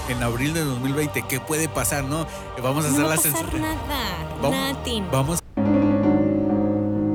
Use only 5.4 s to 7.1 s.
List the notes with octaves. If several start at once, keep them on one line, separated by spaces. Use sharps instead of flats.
G#2 C#4
D4
C#4
D4
C#4
D#3 F#3 D4
G#2
D#3